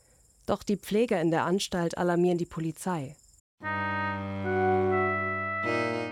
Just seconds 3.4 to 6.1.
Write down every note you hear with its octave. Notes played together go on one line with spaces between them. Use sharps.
G2 D#4
F#4 F#5
E5
A#2 A#3 D#4